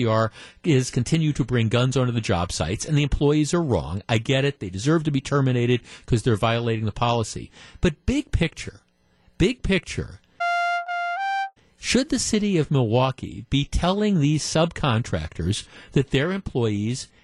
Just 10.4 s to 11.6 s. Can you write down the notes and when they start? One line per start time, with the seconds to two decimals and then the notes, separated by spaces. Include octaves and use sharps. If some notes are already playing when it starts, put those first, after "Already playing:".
Already playing: F5
10.87 F5
11.17 G5